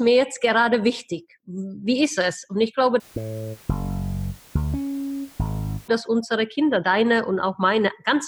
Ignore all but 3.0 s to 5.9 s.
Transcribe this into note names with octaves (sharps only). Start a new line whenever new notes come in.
A2
F#1
D2
C#4
G#1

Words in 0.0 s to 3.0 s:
mir jetzt gerade wichtig? Wie ist es? Und ich glaube,